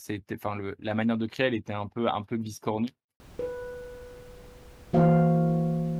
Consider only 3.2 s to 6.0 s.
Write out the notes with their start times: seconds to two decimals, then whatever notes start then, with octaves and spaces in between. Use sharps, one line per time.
3.39 B4
4.93 E3 A#3 F#4 C5 F5